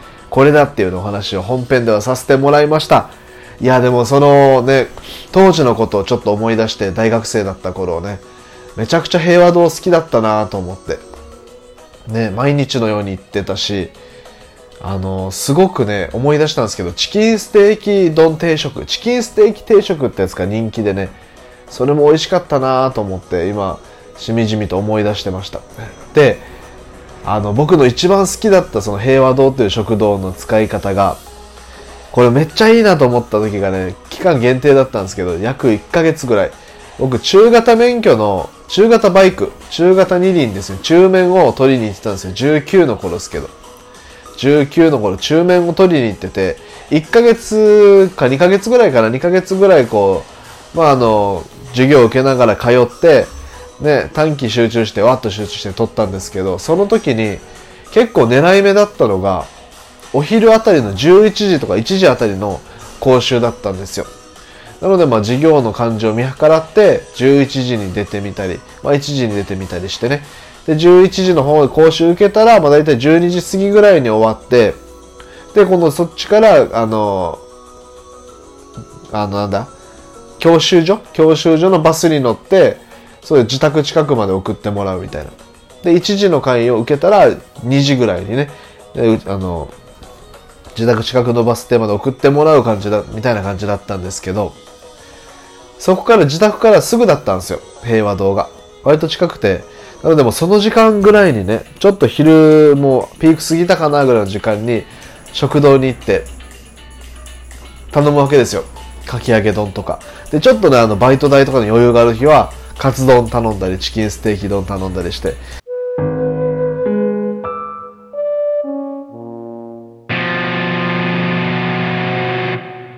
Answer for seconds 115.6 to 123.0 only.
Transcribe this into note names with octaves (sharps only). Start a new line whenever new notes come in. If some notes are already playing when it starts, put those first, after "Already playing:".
B4
G#1
G#3
D6 E6
D5
C#4
A#2
B2 F3